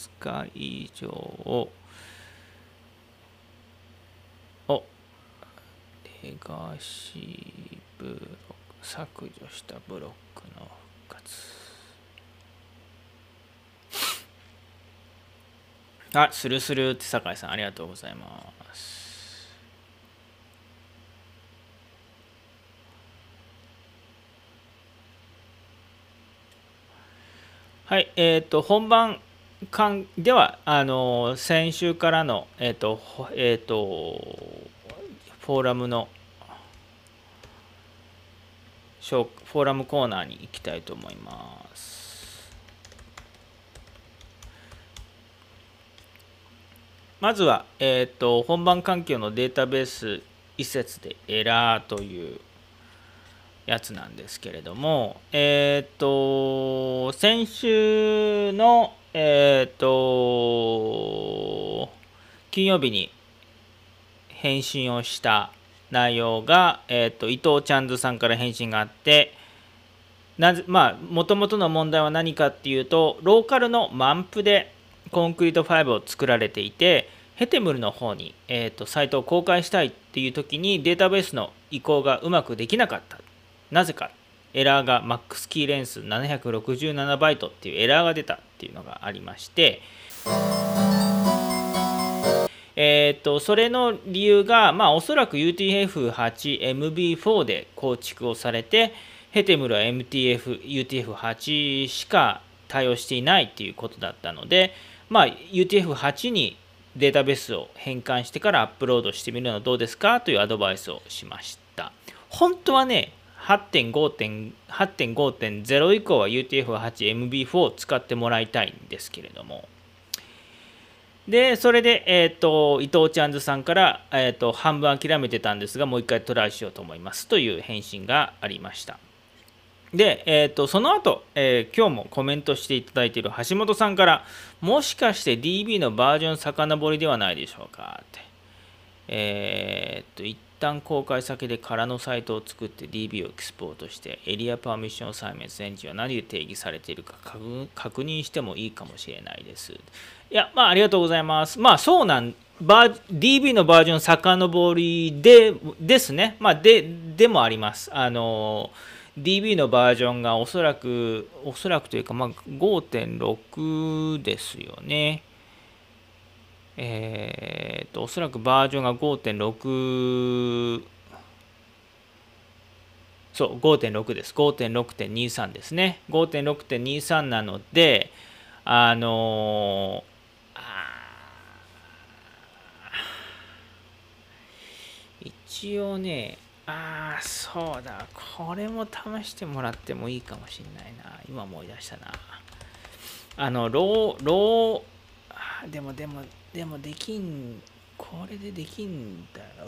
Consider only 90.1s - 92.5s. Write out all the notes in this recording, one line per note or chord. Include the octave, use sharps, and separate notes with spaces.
A2 E3 G3 C6
C6
A2 E3 G3 B5
A5
A#5
F#3 B3 E4 B5
C6
F#3 B3 E4 C#6
C6
C#3 F#3 A#3 D#4 C6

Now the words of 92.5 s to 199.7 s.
えーと、それの理由が、まあ、おそらく UTF-8MB4 で構築をされて、ヘテムルは MTF、UTF-8 しか対応していないっていうことだったので、まあ、UTF-8 に データベースを変換してからアップロードしてみるのはどうですかというアドバイスをしました。本当はね、8.5.0以降は UTF-8MB4 を使ってもらいたいんですけれども。で、それで、え、ー、と、伊藤ちゃんずさんから、え、ー、と、半分諦めてたんですが、もう一回トライしようと思いますという返信がありました。で、えーと、その後、えー、今日もコメントしていただいている橋本さんから、もしかして DB のバージョン遡りではないでしょうかって。えー、っと、旦公開先で空のサイトを作って DB をエクスポートして、エリアパーミッションサイメントエンジンは何で定義されているか 確認してもいいかもしれないです。いや、まあ、ありがとうございます。まあ、そうなん、バー DB のバージョン遡りでですね。まあ、で、でもあります。あの DB のバージョンがおそらく、おそらくというか、まあ、5.6ですよね。えー、っと、おそらくバージョンが5.6、そう、5.6です。5.6.23ですね。5.6.23なので、あのー、一応ね、ああ、そうだ。これも試してもらってもいいかもしんないな。今思い出したな。あの、ロー、ロー、でもでも、でもできん、これでできんだよ。